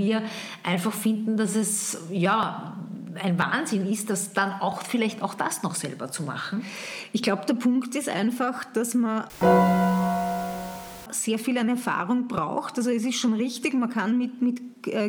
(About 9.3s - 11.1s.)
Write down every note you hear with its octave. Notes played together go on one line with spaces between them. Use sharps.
F#3 B4 F5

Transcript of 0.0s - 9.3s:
wir einfach finden, dass es ja ein Wahnsinn ist, das dann auch vielleicht auch das noch selber zu machen? Ich glaube, der Punkt ist einfach, dass man